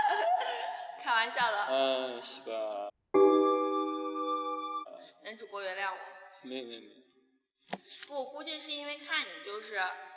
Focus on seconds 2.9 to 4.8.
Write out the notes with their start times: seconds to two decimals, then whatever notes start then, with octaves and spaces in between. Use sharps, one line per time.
3.14 D#4 G4 B4 G#5 D6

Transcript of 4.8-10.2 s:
男主播原谅我。没有没有没有，不，我估计是因为看你就是